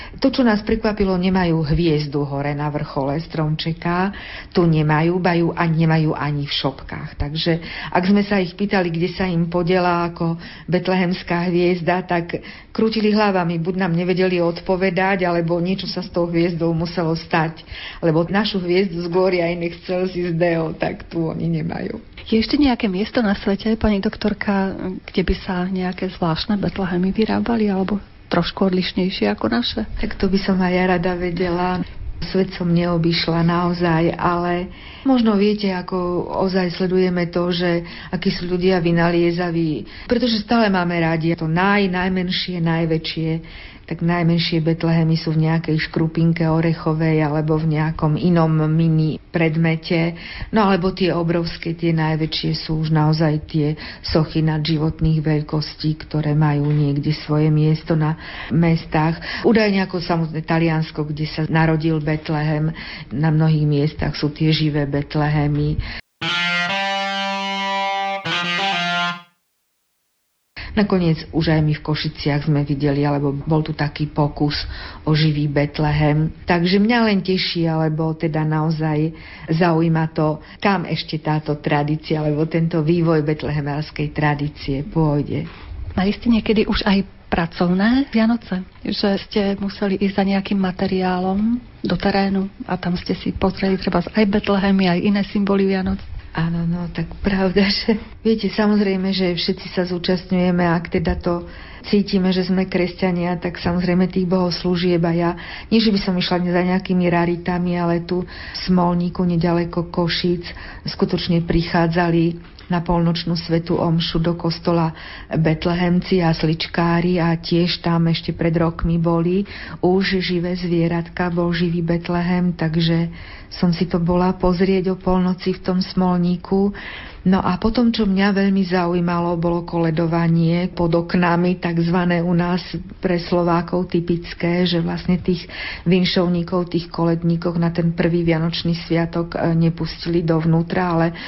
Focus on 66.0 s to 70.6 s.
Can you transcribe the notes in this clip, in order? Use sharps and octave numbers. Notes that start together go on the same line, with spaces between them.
E3
F3
G3
E3
F3
F3
G3
F3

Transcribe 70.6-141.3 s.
Nakoniec už aj my v Košiciach sme videli, alebo bol tu taký pokus o živý Betlehem. Takže mňa len teší, alebo teda teda naozaj zaujíma to, kam ešte táto tradícia, alebo tento vývoj betlehemelskej tradície pôjde. Mali ste niekedy už aj pracovné Vianoce? Že ste museli ísť za nejakým materiálom do terénu a tam ste si pozreli treba aj Betlehemy, aj iné symboly Vianoc? Áno, no, tak pravda, že viete, samozrejme, že všetci sa zúčastňujeme, ak teda to cítime, že sme kresťania, tak samozrejme tých bohoslúžieb a ja, nie že by som išla za nejakými raritami, ale tu v Smolníku, nedaleko Košíc, skutočne prichádzali na polnočnú svetu omšu do kostola Betlehemci a sličkári a tiež tam ešte pred rokmi boli už živé zvieratka, bol živý Betlehem, takže som si to bola pozrieť o polnoci v tom smolníku. No a potom, čo mňa veľmi zaujímalo, bolo koledovanie pod oknami, takzvané u nás pre Slovákov typické, že vlastne tých vinšovníkov, tých koledníkov na ten prvý Vianočný sviatok e, nepustili dovnútra, ale